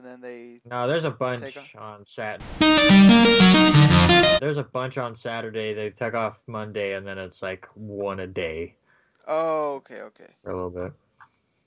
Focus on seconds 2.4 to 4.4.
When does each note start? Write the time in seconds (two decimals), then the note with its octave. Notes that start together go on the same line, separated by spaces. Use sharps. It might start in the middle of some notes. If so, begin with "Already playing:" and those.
2.61 D#4
2.77 D5
2.90 G3
3.09 A#3
3.25 A#4
3.40 F#3
3.54 D#4
3.74 D3
3.90 F2
4.09 F4
4.23 D#5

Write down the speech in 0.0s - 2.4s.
then they? No, there's a bunch on Sat.